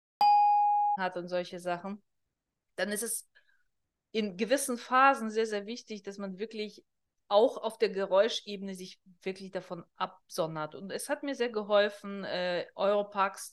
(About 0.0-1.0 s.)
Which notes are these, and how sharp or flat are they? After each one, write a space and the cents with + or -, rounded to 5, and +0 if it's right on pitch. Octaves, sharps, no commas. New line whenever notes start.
G#5 -10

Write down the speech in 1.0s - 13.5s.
hat und solche Sachen, dann ist es in gewissen Phasen sehr, sehr wichtig, dass man wirklich auch auf der Geräuschebene sich wirklich davon absondert. Und es hat mir sehr geholfen, äh, Europarks